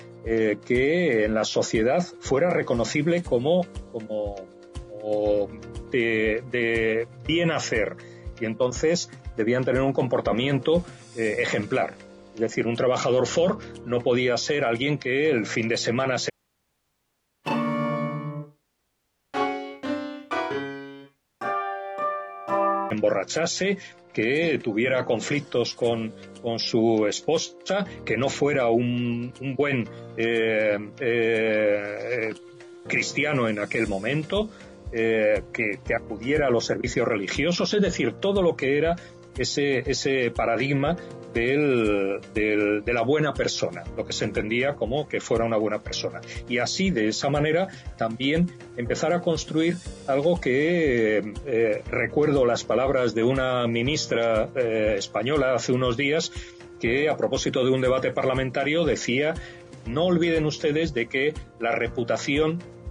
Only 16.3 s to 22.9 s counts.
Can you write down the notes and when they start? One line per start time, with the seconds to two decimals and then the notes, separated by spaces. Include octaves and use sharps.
17.46 D3 D#3 A#3 D5 A5 C#6
19.34 C#4 F#4 G#4 F#5 C#6
19.83 C4 D4
20.31 E4 F#4 A#4 B4 D6
20.50 C#3
21.41 G4 D5 F5 G5
21.98 D5
22.48 G3 E4 D5